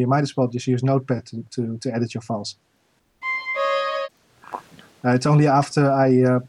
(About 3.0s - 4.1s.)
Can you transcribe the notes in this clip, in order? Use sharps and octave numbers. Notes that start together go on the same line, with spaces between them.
C6
C#5 D#5